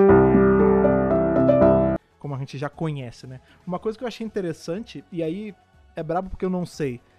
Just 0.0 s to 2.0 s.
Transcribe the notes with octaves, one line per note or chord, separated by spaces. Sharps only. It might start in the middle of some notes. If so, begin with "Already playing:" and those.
Already playing: G3 G4
C2
G3
G3 A4
C3 D5
E3 E5
C3 E5
D5
C2 E5